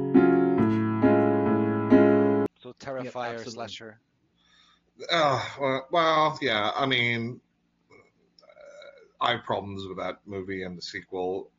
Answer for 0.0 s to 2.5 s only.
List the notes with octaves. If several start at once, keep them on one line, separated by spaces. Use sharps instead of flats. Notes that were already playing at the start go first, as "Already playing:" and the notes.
Already playing: C#3 F#3
F#3 C#4 F4
A2
G#3 C#4 F4
A2
G#3 C#4 F4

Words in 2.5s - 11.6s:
So Terrifier absolutely. slasher. Uh, well, well, yeah. I mean, uh, I have problems with that movie and the sequel.